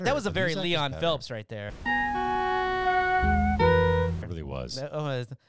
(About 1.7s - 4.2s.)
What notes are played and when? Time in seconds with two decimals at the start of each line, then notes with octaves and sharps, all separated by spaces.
1.86 B3 G#5 A#5
2.15 F#4
2.84 F#5
3.21 A#1 D#2 G#3
3.60 F2 E3 F#4 A#4 B4